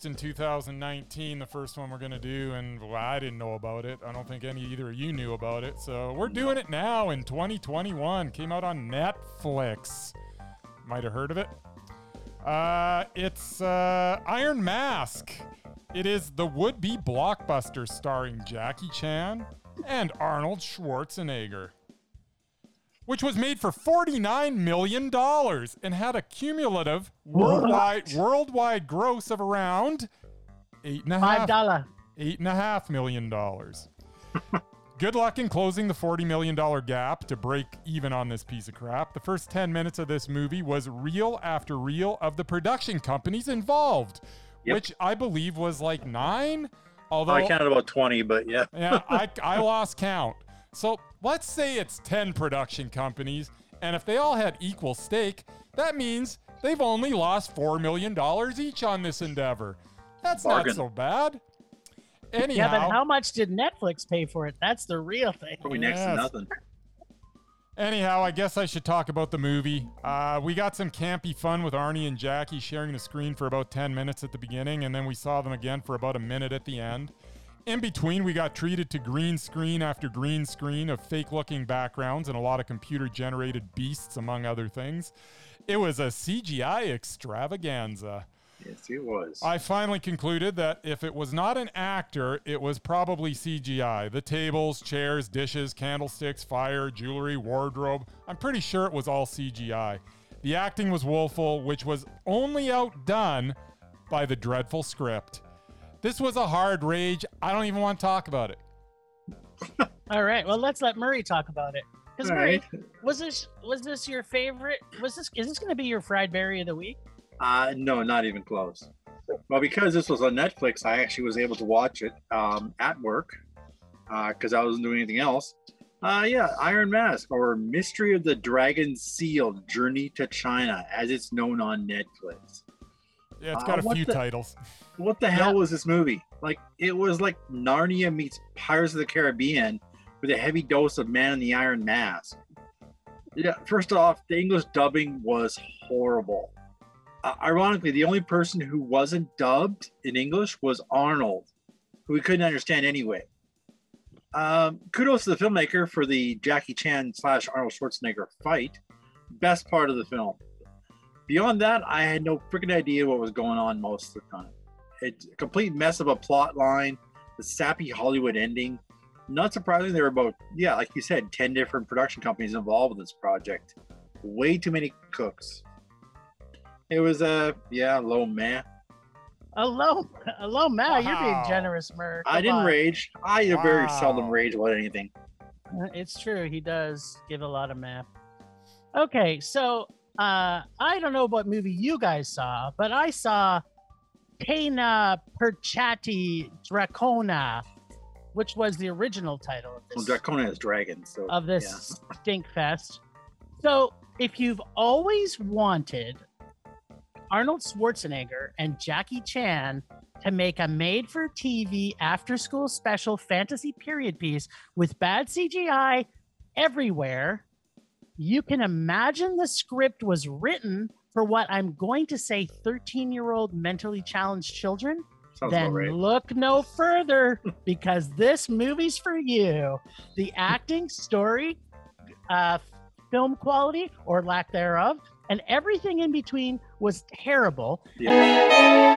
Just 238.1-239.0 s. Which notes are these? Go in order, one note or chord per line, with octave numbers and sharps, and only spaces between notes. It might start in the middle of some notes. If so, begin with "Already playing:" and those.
Already playing: B3 D#4 G#4
E5
C#4 E4 A4 D#5